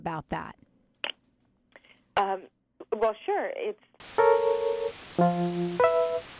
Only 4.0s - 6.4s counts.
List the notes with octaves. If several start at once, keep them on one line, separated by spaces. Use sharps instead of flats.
A4 A#4 C#5
F3 F4
B4 E5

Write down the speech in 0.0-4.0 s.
about that? Um, well, sure. It's